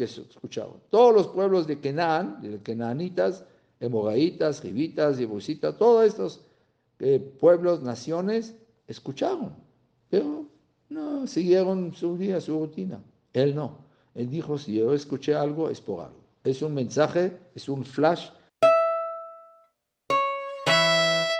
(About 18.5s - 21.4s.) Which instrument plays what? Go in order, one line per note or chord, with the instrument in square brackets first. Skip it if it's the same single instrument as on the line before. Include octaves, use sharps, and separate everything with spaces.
[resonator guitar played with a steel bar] E5
C#5
[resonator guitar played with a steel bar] E3 C#5 [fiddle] E5